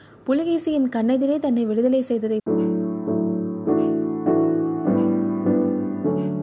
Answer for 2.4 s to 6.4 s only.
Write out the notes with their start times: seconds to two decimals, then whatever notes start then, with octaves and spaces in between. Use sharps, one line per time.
2.46 A2 F#3 A3 D4
3.07 A2 F#3 A3 D4
3.65 A2 E3 A3 D4 F#4
4.26 A2 E3 A3 D4 F#4
4.85 A2 G3 B3 D4
5.44 A2 G3 B3 D4
6.04 D3 F#3 A3 C#4